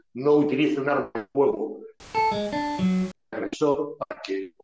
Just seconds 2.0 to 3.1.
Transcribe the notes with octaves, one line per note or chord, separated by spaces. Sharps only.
A4
G#3
D4
F#3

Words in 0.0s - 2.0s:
no utilice un arma de fuego